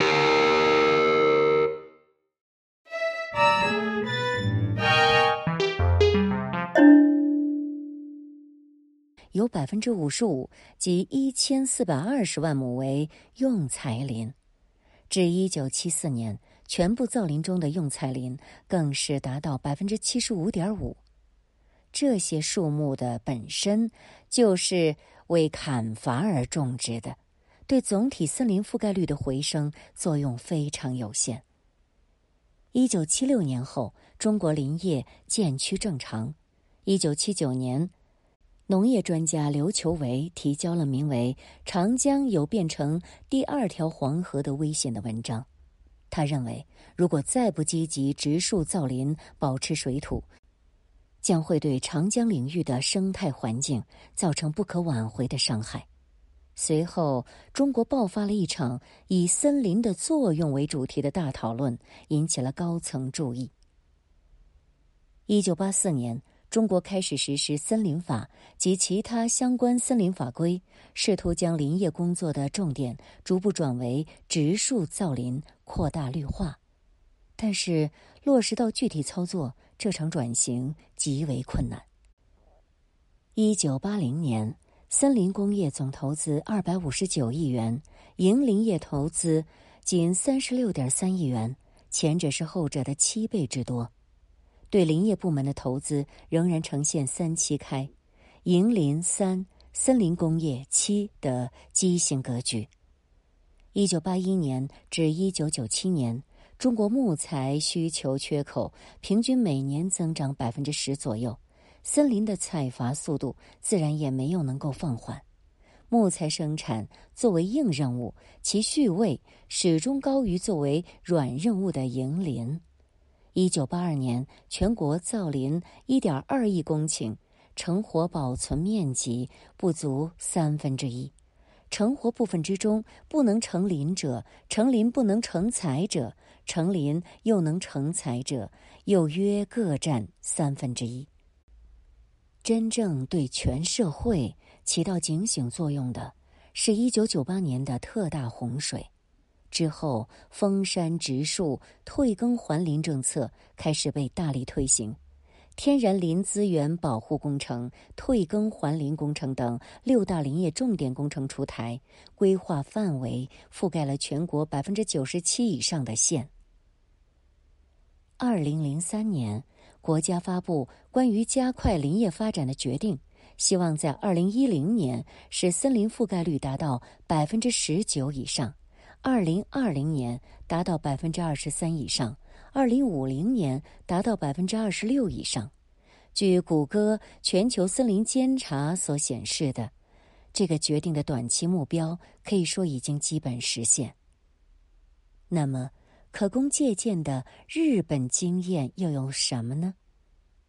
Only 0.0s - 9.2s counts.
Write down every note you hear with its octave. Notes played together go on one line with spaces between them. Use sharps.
G4 A#4
E5
D5 A#5 E6
A3 G#4
B2 B4 A6
A1 G2
A#4 D#5 G5 G#5 C#6 F6
E3
G4
F2
G#4
G3
C3
F3
D4 E4 C#5 D#5